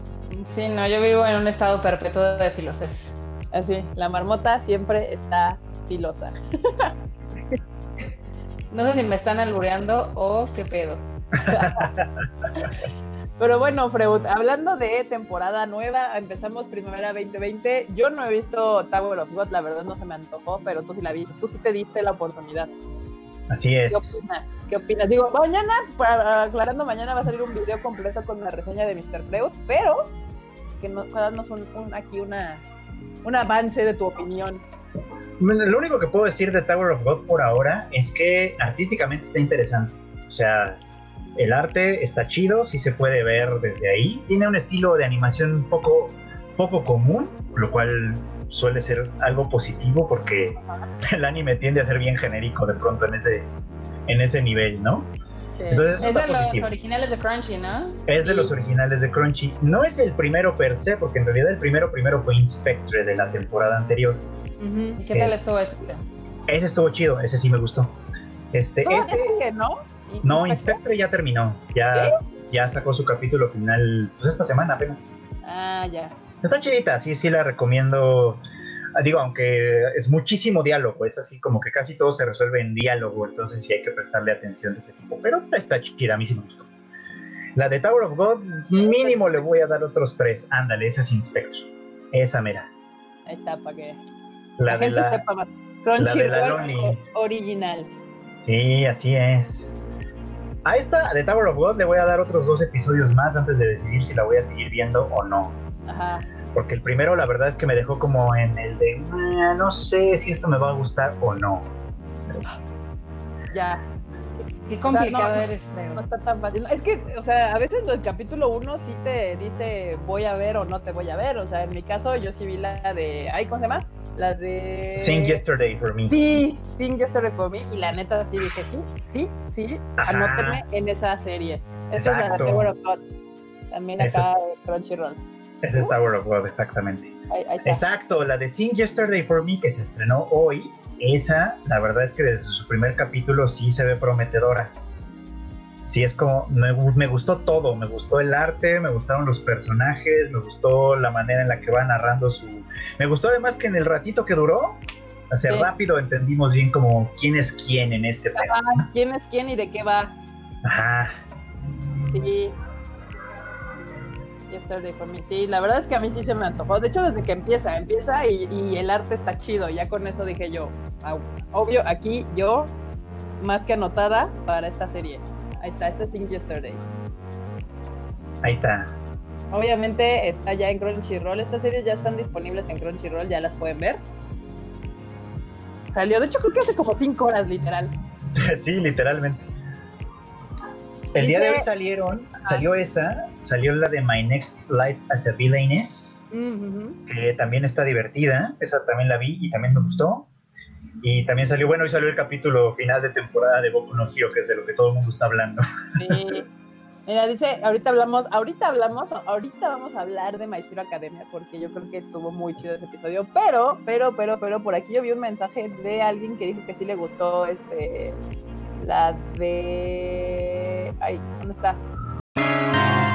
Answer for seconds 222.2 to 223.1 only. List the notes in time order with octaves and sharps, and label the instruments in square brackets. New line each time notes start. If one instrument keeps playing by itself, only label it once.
[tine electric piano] C#3 E5 C7 [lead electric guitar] C#4 [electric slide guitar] D4 D#5
[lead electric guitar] G#2 [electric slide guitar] C3 E4 F#4 [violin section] F5 C6 [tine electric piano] A#5 G6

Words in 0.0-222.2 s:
Sí, no, yo vivo en un estado perpetuo de filosofía. Así, la marmota siempre está filosa. No sé si me están albureando o qué pedo. Pero bueno, Freud, hablando de temporada nueva, empezamos primavera 2020. Yo no he visto Tower of God, la verdad no se me antojó, pero tú sí la viste, tú sí te diste la oportunidad. Así es. ¿Qué opinas? ¿Qué opinas? Digo, mañana, aclarando, mañana va a salir un video completo con la reseña de Mr. Freud, pero que nos darnos un, aquí una, un avance de tu opinión. Lo único que puedo decir de Tower of God por ahora es que artísticamente está interesante. O sea, el arte está chido, sí se puede ver desde ahí. Tiene un estilo de animación un poco, poco común, lo cual suele ser algo positivo porque el anime tiende a ser bien genérico de pronto en ese, en ese nivel, ¿no? es de los originales de Crunchy, ¿no? Es de los originales de Crunchy. No es el primero per se, porque en realidad el primero primero fue Inspectre de la temporada anterior. ¿Y qué tal estuvo ese? Ese estuvo chido, ese sí me gustó. Este, este que no? No, Inspectre ya terminó. Ya, ya sacó su capítulo final pues esta semana apenas. Ah, ya. Está chidita, sí, sí la recomiendo. Ah, digo, aunque es muchísimo diálogo, es así como que casi todo se resuelve en diálogo, entonces sí hay que prestarle atención de ese tipo. Pero está chida, a mí sí me gustó. La de Tower of God, mínimo le voy a dar otros tres. Ándale, esa es Inspector. Esa mera. Ahí está, para que la, de gente la, sepa más. Crunchyroll Originals. Sí, así es. A esta de Tower of God le voy a dar otros dos episodios más antes de decidir si la voy a seguir viendo o no. Ajá. Porque el primero, la verdad es que me dejó como en el de, "Ah, no sé si esto me va a gustar o no. Ya, Qué complicado no, eres, no está tan fácil. Es que, o sea, a veces el capítulo 1 sí te dice voy a ver o no te voy a ver. O sea, en mi caso yo sí vi la de, ay, ¿cómo se llama? La de... Sing Yesterday for Me. Sí, Sing Yesterday for Me. Y la neta sí dije, sí, sí, sí, Ajá. anótenme en esa serie. Esa es la de Exacto. Tower of Gods. También acá de Crunchyroll. Ese es Tower of God, exactamente. Ahí, ahí está. Exacto, la de Sing Yesterday for Me que se estrenó hoy, esa, la verdad es que desde su primer capítulo sí se ve prometedora. Sí, es como, me, me gustó todo, me gustó el arte, me gustaron los personajes, me gustó la manera en la que va narrando su... Me gustó además que en el ratito que duró, hace Sí. rápido entendimos bien como quién es quién en este. Ah, ¿Quién es quién y de qué va? Ajá, Sí. Yesterday for me. Sí, la verdad es que a mí sí se me antojó. De hecho, desde que empieza, empieza y, y el arte está chido. Ya con eso dije yo, "Au". obvio, aquí yo, más que anotada para esta serie. Ahí está, este es Sing Yesterday. ahí está. Obviamente está ya en Crunchyroll. Estas series ya están disponibles en Crunchyroll, ya las pueden ver. Salió, de hecho, creo que hace como 5 horas, literal. sí, literalmente. El día de hoy salieron, salió esa, salió la de My Next Life as a Villainess. Que también está divertida, esa también la vi y también me gustó. Y también salió, bueno, y salió el capítulo final de temporada de Boku no Hero, que es de lo que todo el mundo está hablando. Sí. Mira, dice, ahorita hablamos, ahorita hablamos, ahorita vamos a hablar de My Hero Academia porque yo creo que estuvo muy chido ese episodio, pero, pero, pero, pero por aquí yo vi un mensaje de alguien que dijo que sí le gustó este, la de, ay, ¿dónde está?